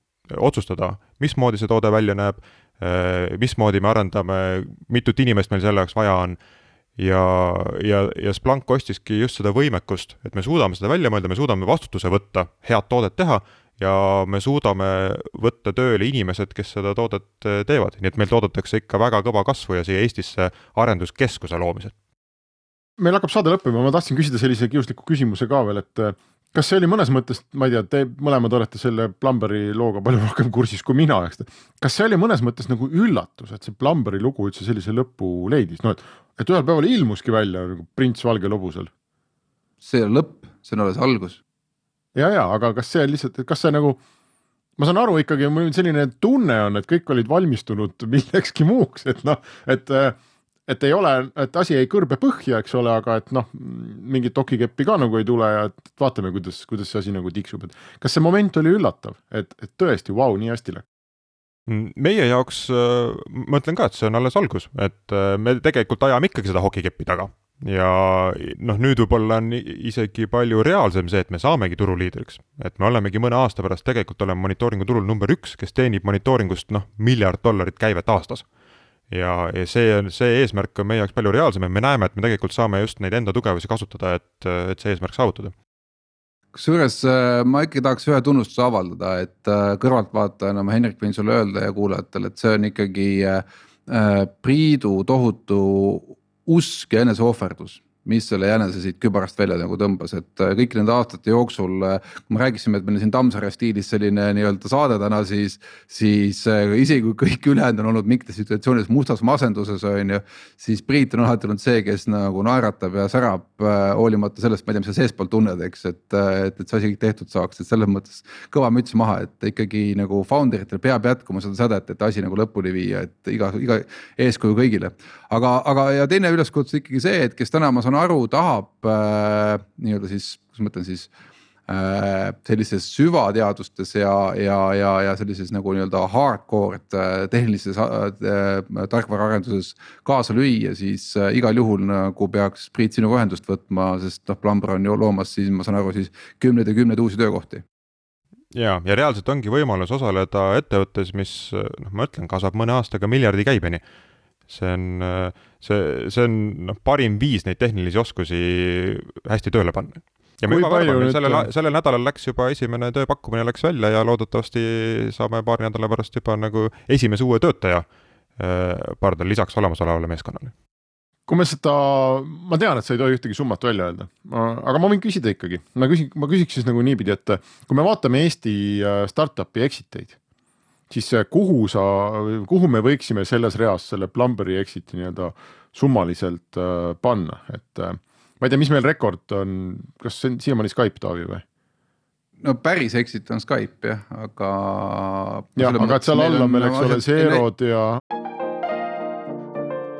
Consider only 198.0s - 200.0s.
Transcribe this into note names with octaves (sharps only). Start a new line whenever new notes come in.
F3 A#3 D#4 G#5
G5
F3 A#3 D#4 C5
F5
F3 A#3 D#4 D#5
F3 A#3 D#4
D3 F3 A#3 D4
D3 F3 A#3 D4 D5
C5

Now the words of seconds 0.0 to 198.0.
otsustada, mismoodi see toode välja näeb, äh, mismoodi me arendame, mitut inimest meil selle jaoks vaja on. Ja, ja, ja Splunk ostiski just seda võimekust, et me suudame seda välja mõelda, me suudame vastutuse võtta, head toodet teha ja me suudame võtta tööle inimesed, kes seda toodet äh, teevad, nii et meil toodetakse ikka väga kõva kasvu ja siia Eestisse arenduskeskuse loomisel. meil hakkab saade lõppema, ma tahtsin küsida sellise kiusliku küsimuse ka veel, et äh, kas see oli mõnes mõttes, ma ei tea, te mõlemad olete selle Plumberi looga palju rohkem kursis kui mina, eks. kas see oli mõnes mõttes nagu üllatus, et see Plumberi lugu üldse sellise lõpu leidis, no et, et ühel päeval ilmuski välja nagu prints valgel hobusel? see ei ole lõpp, see on alles algus ja, ja aga kas see lihtsalt, kas see nagu ma saan aru ikkagi, mul selline tunne on, et kõik olid valmistunud millekski muuks, et noh, et et ei ole, et asi ei kõrbe põhja, eks ole, aga et noh, mingit okikeppi ka nagu ei tule ja et vaatame, kuidas, kuidas see asi nagu tiksub, et kas see moment oli üllatav, et, et tõesti, vau, nii hästi läks? meie jaoks äh, ma ütlen ka, et see on alles algus, et äh, me tegelikult ajame ikkagi seda hokikeppi taga ja noh, nüüd võib-olla on isegi palju reaalsem see, et me saamegi turuliidriks. et me olemegi mõne aasta pärast tegelikult oleme monitooringu turul number üks, kes teenib monitooringust noh, miljard dollarit käivet aastas ja, ja see on, see eesmärk on meie jaoks palju reaalsem ja me näeme, et me tegelikult saame just neid enda tugevusi kasutada, et, et see eesmärk saavutada. kusjuures äh, ma ikkagi tahaks ühe tunnustuse avaldada, et äh, kõrvaltvaatajana ma Henrik võin sulle öelda ja kuulajatele, et see on ikkagi äh, Priidu tohutu usk ja eneseohverdus mis selle jänese siit kübarast välja nagu tõmbas, et äh, kõik nende aastate jooksul, äh, kui me rääkisime, et meil on siin Tammsaare stiilis selline nii-öelda saade täna, siis. siis äh, isegi kui kõik ülejäänud on olnud mingites situatsioonides mustas masenduses on ju. siis Priit on alati olnud see, kes nagu naeratab ja särab hoolimata sellest, ma ei tea, mis sa seespool tunned, eks, et, et, et see asi kõik tehtud saaks, et selles mõttes. kõva müts maha, et ikkagi nagu founder itel peab jätkuma seda sädet, et asi nagu lõpuni viia, et iga, iga eeskuju kõigile. aga, aga ja teine üleskutse ikkagi see, et kes täna ma saan aru, tahab äh, nii-öelda siis, kuidas ma ütlen siis äh,. sellises süvateadustes ja, ja, ja, ja sellises nagu nii-öelda hardcore'd äh, tehnilises äh, tarkvaraarenduses kaasa lüüa, siis äh, igal juhul nagu peaks Priit sinuga ühendust võtma, sest noh, Plumbr on ju loomas siis ma saan aru, siis kümneid ja kümneid uusi töökohti ja, ja reaalselt ongi võimalus osaleda ettevõttes, mis noh, ma ütlen, kasvab mõne aastaga miljardi käibeni see on, see, see on noh, parim viis neid tehnilisi oskusi hästi tööle panna. ja me juba arvame, sellel, sellel nädalal läks juba esimene tööpakkumine läks välja ja loodetavasti saame paari nädala pärast juba nagu esimese uue töötaja äh, pardal lisaks olemasolevale meeskonnale kui me seda, ma tean, et sa ei tohi ühtegi summat välja öelda, aga ma võin küsida ikkagi, ma küsin, ma küsiks siis nagu niipidi, et kui me vaatame Eesti äh, startup'i exit eid siis kuhu sa, kuhu me võiksime selles reas selle Plumberi exit'i nii-öelda summaliselt äh, panna, et äh, ma ei tea, mis meil rekord on, kas see on siiamaani Skype, Taavi või? no päris exit on Skype jah, aga. jah, aga et seal all on meil, eks ole, Zerod ja,